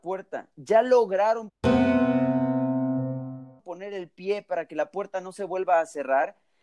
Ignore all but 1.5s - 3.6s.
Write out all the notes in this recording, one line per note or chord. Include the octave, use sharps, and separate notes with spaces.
C3 B3